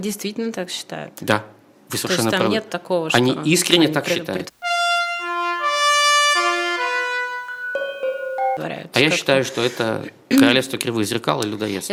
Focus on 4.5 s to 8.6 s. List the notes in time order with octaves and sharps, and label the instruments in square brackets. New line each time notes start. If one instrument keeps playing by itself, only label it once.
[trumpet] F5
F4
D5
F4
B4
[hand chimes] F#6
C#5
C5
G5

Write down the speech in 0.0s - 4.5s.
действительно так считают. Да, вы совершенно То есть там правы. нет такого, что они искренне они так считают.